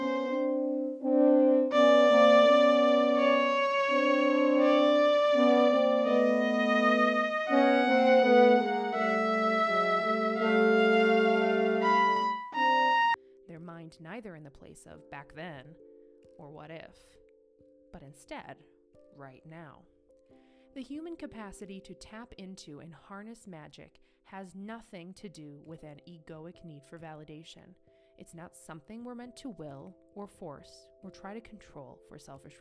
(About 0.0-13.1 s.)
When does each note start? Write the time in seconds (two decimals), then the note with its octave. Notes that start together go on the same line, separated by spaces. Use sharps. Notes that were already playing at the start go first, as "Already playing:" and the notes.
Already playing: B3 C#4 C5
0.28 C4 D4
1.01 C4 D4
1.72 B3 C#4 D5
2.08 A#3 C4
2.45 B3 C#4
3.17 C#5
3.89 C4 D4
4.62 D5
5.33 B3 C#4
5.69 A#3 C4
6.06 A3 B3 D#5
7.50 B3 C#4 F#5
7.86 A#3 C4
8.22 A3 B3
8.58 G#3 A#3
8.94 G3 A3 E5
9.66 F#3 G#3
10.02 G3 A3
10.39 G3 A3 F5
11.83 B5
12.55 C4 D4 A#5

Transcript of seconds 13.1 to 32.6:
their mind neither in the place of back then or what if, but instead, right now. The human capacity to tap into and harness magic has nothing to do with an egoic need for validation. It's not something we're meant to will or force or try to control for selfish